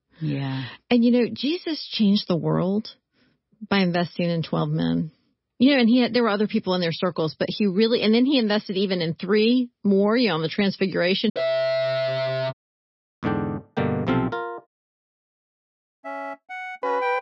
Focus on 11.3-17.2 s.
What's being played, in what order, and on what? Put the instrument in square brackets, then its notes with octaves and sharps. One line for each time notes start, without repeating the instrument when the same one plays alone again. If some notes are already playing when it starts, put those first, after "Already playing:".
[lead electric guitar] C3 E5
[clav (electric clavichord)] E2 G#2 D3 D4 G5
G2 B2 D3 A#3 G5
B1 C3 F3 C4 A4 F5
F4 A#4
[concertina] C#4 E5
F#5
[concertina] C#4 F#4 [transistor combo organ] B4
[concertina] G5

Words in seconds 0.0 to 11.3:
Yeah. And you know, Jesus changed the world by investing in 12 men. You know, and he had, there were other people in their circles, but he really, and then he invested even in three more, you know, on the transfiguration.